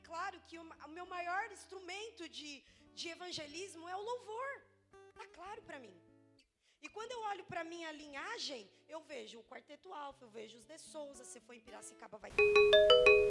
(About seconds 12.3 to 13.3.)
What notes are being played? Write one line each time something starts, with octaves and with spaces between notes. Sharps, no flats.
G#4
G#4
D#5
B4
G#4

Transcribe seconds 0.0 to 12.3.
claro que o, o, meu maior instrumento de, de evangelismo é o louvor. Está claro para mim. E quando eu olho para minha linhagem, eu vejo o Quarteto Alfa, eu vejo os De Souza. Se for em Piracicaba, vai